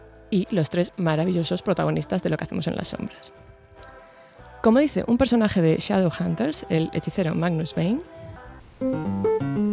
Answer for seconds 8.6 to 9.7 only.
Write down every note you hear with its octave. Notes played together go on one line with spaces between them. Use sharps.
C4
D#3
G2
A4
C#3
G#3